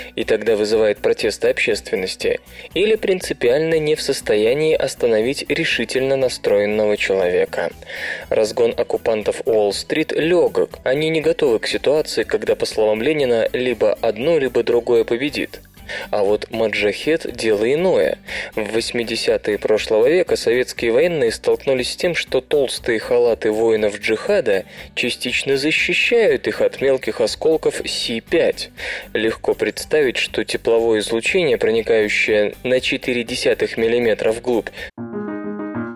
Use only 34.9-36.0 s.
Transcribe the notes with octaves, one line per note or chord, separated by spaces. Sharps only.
A#2
G#3
D#4
G#3
D#4
A#2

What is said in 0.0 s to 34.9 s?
и тогда вызывает протесты общественности, или принципиально не в состоянии остановить решительно настроенного человека. Разгон оккупантов Уолл-стрит легок, они не готовы к ситуации, когда, по словам Ленина, либо одно, либо другое победит. А вот маджахет– дело иное. В 80-е прошлого века советские военные столкнулись с тем, что толстые халаты воинов джихада частично защищают их от мелких осколков Си-5. Легко представить, что тепловое излучение, проникающее на 0,4 мм вглубь,